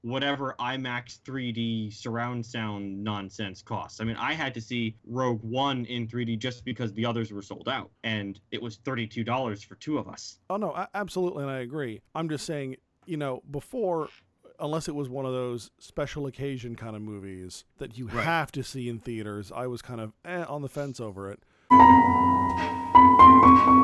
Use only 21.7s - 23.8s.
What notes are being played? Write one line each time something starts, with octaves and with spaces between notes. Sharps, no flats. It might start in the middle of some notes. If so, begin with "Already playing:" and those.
Already playing: B5
A#5
B5
C6
C#6
C#6